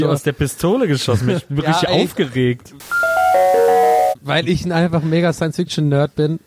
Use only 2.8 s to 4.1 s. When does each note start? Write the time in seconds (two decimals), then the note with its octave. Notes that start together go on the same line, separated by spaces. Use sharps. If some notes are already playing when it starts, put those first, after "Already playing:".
2.91 F6
3.03 E5
3.17 F#5
3.34 C#5
3.54 A#4
3.68 F#5
3.83 D#5
3.99 C#5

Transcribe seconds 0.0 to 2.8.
wie aus der Pistole geschossen. Ich bin Ja, richtig ey. aufgeregt.